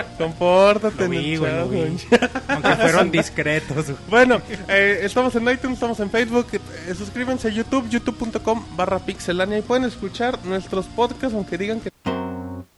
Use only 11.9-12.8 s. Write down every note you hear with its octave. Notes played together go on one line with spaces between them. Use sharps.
F#2 F#3 C4 A#4 C5